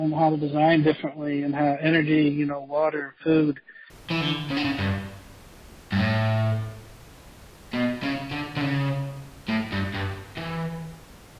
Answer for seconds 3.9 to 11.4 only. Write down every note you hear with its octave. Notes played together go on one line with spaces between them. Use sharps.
E3
D3
C#3
D3
C#3
G2
G2
A2
B2
C#3
D3
D3
C#3
A2
G2
G2
E3